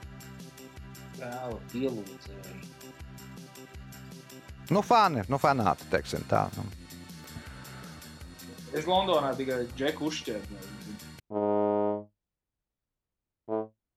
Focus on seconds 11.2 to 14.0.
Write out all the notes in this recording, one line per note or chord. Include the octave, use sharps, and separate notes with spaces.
G#2
A2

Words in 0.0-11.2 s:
Tēlu pielūdzēju. Nu, fani, nu, fanāti, teiksim tā. Nu. Es Londonā tikai džeku uzšķēru.